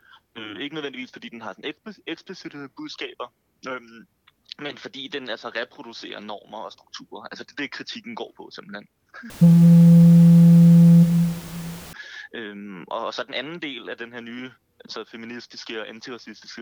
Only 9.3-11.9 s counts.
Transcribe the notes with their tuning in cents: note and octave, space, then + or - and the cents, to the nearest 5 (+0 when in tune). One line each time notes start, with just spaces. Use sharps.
E3 +45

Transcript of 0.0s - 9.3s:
Øh, ikke nødvendigvis, fordi den har sådan eksplicitte eksplicite budskaber, øh, men fordi den altså reproducerer normer og strukturer. Altså det er det, kritikken går på simpelthen.